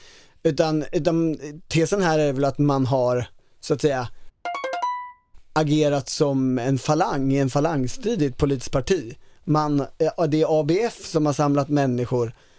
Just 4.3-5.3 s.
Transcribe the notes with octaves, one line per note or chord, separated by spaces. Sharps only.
F5
C#6
C5
F5
B5